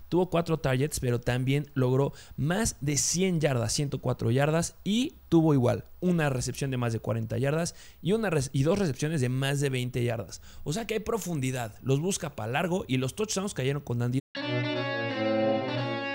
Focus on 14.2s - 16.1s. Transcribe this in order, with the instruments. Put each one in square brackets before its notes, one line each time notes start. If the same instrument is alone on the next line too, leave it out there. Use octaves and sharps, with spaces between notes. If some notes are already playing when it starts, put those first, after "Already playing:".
[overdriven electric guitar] C#4
[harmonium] B2 [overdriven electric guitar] D4
[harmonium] B2 [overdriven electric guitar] D4
[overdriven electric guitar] C#4
[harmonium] A#2
[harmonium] A2 [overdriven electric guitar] C4
[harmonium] C#3
C3
[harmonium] B2 [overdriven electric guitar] D4
[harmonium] A#2 [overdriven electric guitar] C#4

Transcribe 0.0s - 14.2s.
Tuvo cuatro targets, pero también logró más de 100 yardas, 104 yardas y tuvo igual una recepción de más de 40 yardas y, una y dos recepciones de más de 20 yardas. O sea que hay profundidad, los busca para largo y los touchdowns cayeron con Andy